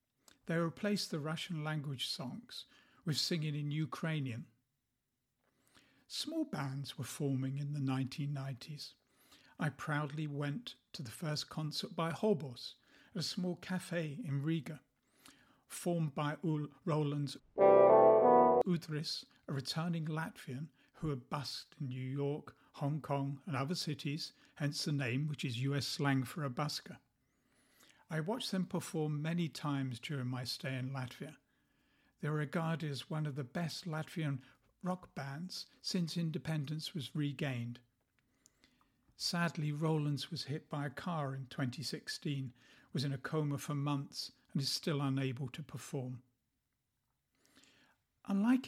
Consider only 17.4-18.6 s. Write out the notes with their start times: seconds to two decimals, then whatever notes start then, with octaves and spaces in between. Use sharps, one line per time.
17.58 D2 C3 E3 G3
17.89 A3
18.21 F#2 E3 B3